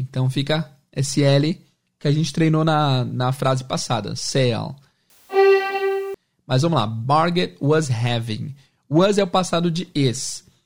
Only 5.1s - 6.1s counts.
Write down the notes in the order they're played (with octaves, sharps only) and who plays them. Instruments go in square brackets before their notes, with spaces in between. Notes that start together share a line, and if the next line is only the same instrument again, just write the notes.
[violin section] G4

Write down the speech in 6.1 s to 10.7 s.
Mas vamos lá. Margaret was having. Was é o passado de is.